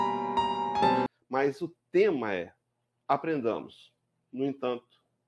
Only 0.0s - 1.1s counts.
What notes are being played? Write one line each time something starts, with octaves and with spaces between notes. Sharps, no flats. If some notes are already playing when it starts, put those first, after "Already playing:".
Already playing: B2 G3 A#3 G#5 A#5 B5
A#5
G#5
B2 G3 C4 A5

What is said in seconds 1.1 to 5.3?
Mas o tema é aprendamos. No entanto,